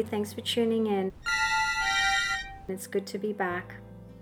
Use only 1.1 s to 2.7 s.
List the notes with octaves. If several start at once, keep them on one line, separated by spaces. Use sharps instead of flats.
A5 F6 A#6 B6
G5 G6 A#6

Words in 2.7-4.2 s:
It's good to be back.